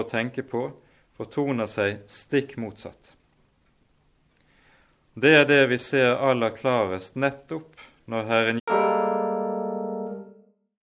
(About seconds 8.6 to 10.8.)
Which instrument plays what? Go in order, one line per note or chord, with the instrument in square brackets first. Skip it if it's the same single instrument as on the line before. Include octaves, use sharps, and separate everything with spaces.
[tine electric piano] G3 G#3 A#3 A4 A#4